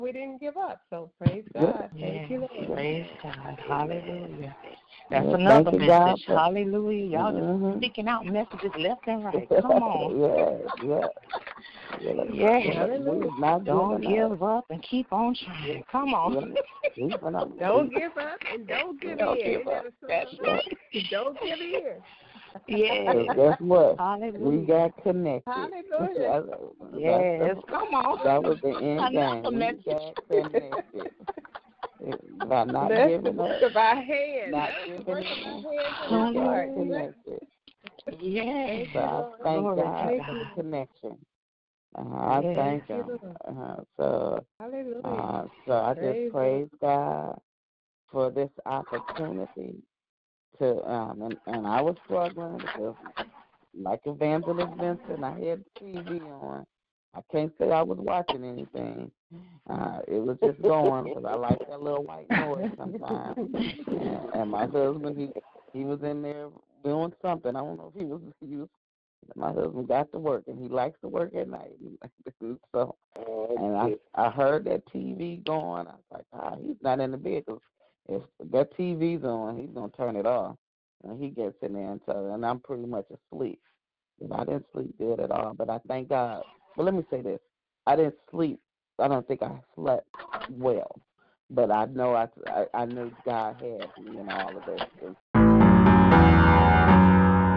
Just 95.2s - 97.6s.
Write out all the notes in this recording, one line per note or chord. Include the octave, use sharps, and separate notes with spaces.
A1 A2
F#2
F#2
E2
F#2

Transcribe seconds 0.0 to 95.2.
We didn't give up. So praise God. Thank you, Lord. Praise God. Hallelujah. That's Yeah, another you, God, message. Hallelujah. Y'all just Mhm. speaking out messages left and right. Come on. yeah, yeah. Yeah. Yeah. Hallelujah. We're Don't giving up. give up and keep on trying. Come on. Yeah. Keeping up. Don't give up and don't give Don't in. give up. That's right. Don't give in. Yes. Because guess what? We got connected. Hallelujah. Yes. that's- Come on. That was the end Another game. We got connected. By not Bless the giving work up. of our hands. Not Bless giving up. our hands and We our connected. Yes. So I thank Glory to God for the connection. Uh, I Yes. thank Him. Uh, so, Hallelujah. uh, so I just praise God for this opportunity to, um, and, and I was struggling because, like Evangelist Vincent, I had the TV on. I can't say I was watching anything. Uh, it was just going because I like that little white noise sometimes. And, and my husband, he he was in there doing something. I don't know if he was he was. My husband got to work, and he likes to work at night. so, Oh, and I. I heard that TV going. I was like, ah, he's not in the bed 'cause if that TV's on, he's gonna turn it off, and he gets in there and so, and I'm pretty much asleep. And I didn't sleep good at all, but I thank God. Well, let me say this: I didn't sleep. I don't think I slept well, but I know I I, I knew God had me in all of this, and